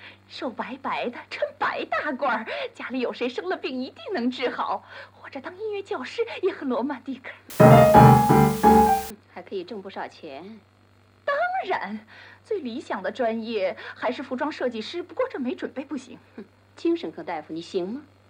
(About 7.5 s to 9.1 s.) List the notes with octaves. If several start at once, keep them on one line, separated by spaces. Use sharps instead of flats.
F1 D#2 D3 G3 D#5
F5
D#5
F1 D#2 D3 G3 G#5
D2 D3 G3
D2 D3 G3 G#5
G#5
G5